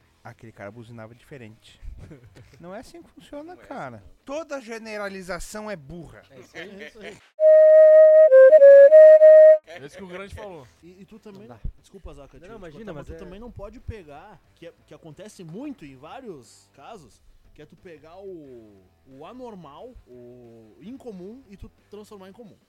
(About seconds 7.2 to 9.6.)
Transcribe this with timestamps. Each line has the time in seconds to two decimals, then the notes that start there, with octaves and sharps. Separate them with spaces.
7.40 D#5
8.30 C5
8.51 D#5
8.60 C#5
8.90 D#5
9.20 D#5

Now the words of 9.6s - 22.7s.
É isso que o grande falou. E, e tu também. Não. Desculpa, Zaca. Não, não, imagina, mas tu é- também não pode pegar, que, é- que acontece muito em vários casos, que é tu pegar o, o anormal, o incomum, e tu transformar em comum.